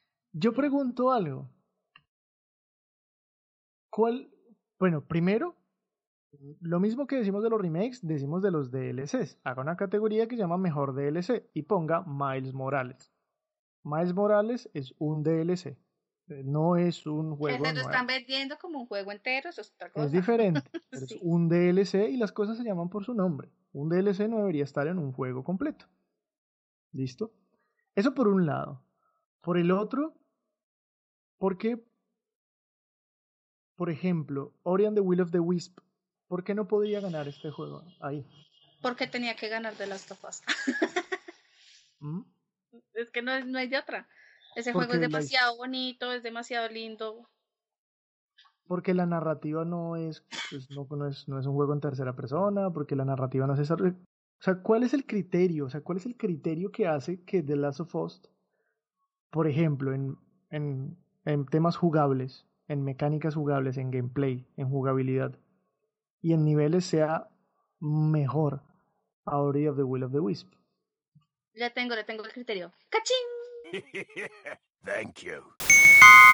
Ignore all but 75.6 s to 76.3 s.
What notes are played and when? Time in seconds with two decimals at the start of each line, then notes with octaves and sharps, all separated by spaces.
75.70 C#7
75.85 C#7
76.02 C6 D#6 F#6 C7